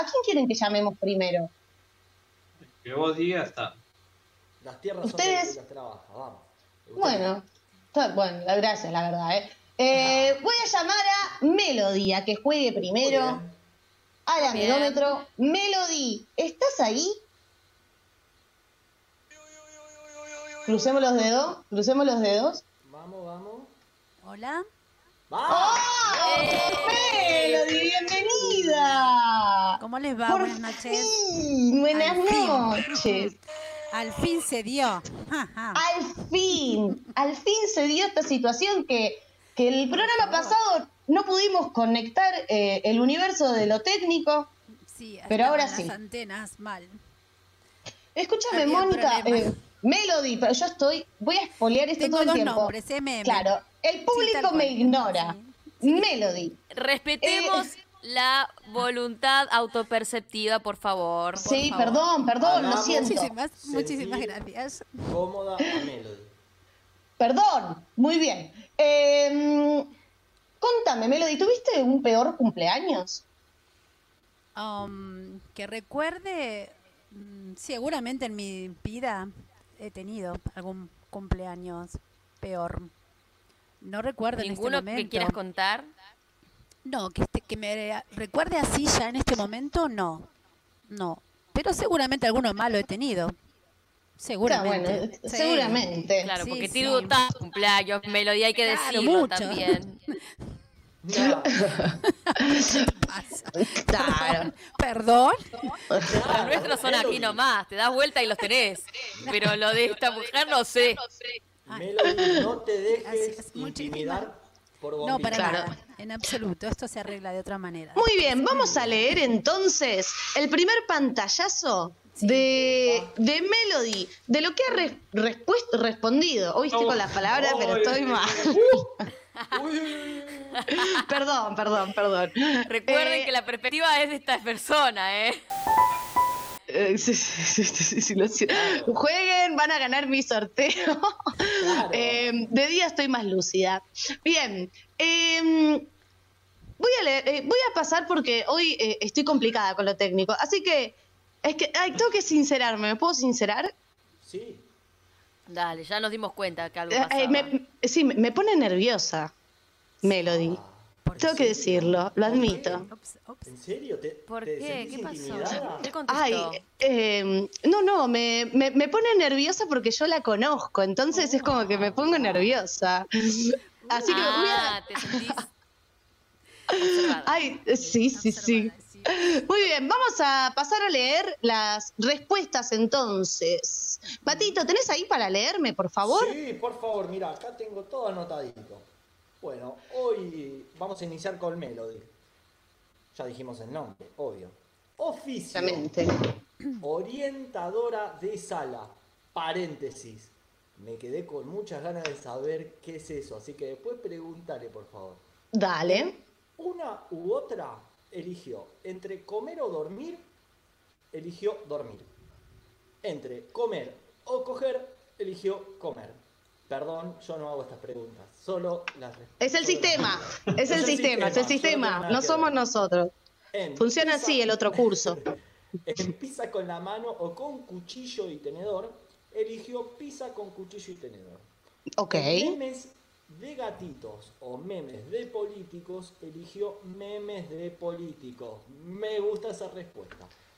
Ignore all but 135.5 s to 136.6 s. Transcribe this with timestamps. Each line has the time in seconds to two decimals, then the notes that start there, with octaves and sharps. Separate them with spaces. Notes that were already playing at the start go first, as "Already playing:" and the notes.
Already playing: G5
135.67 A5
135.77 B5
136.16 B5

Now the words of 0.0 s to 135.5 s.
¿A quién quieren que llamemos primero? Que vos digas, está. Las tierras Ustedes- son de las trabajas, vamos. Bueno, está- bueno, gracias, la verdad. ¿eh? Eh, voy a llamar a Melody a que juegue primero al Bien. amigómetro. Melody, ¿estás ahí? Crucemos los dedos, crucemos los dedos. Vamos, vamos. Hola. ¡Vamos! Melody, bienvenida. ¿Cómo les va? Por Buenas noches. fin, buenas Al fin. Al fin se dio. Al fin, al fin se dio esta situación que, que el programa pasado no pudimos conectar eh, el universo de lo técnico. Sí, Pero ahora sí. Las antenas mal. Escúchame, Había Mónica, eh, Melody, pero yo estoy, voy a espolear esto Tengo todo el dos tiempo. nombres, MM. Claro, el público me ignora. Sí, Melody, Respetemos Eh. La voluntad autoperceptiva, por favor. por sí, favor. perdón, perdón, lo siento. Muchísimas, muchísimas gracias. Cómoda a Melody. Perdón, muy bien. Eh, contame, Melody, ¿tuviste un peor cumpleaños? Um, que recuerde, mm, seguramente en mi vida he tenido algún cumpleaños peor. No recuerdo en este ¿Ninguno momento. que quieras contar? No, que, que me recuerde así ya en este momento, no. No. Pero seguramente alguno malo he tenido. Seguramente. Ah, bueno, Sí. seguramente. Claro, Sí, porque sí. tiene tantos cumpleaños, Melody, hay que Claro, decirlo mucho. también. Ya, Pasa. Claro. Perdón. Los nuestros son aquí nomás, te das vuelta y los tenés. Pero lo de esta mujer no sé. Melody, no te dejes intimidar por No, para Claro. nada. En absoluto. Esto se arregla de otra manera. Muy bien, vamos a leer entonces el primer pantallazo de, de Melody, de lo que ha re- respondido. Hoy estoy con las palabras, pero estoy mal. Uy, uy. perdón, perdón, perdón. Recuerden Eh, que la perspectiva es de esta persona, ¿eh?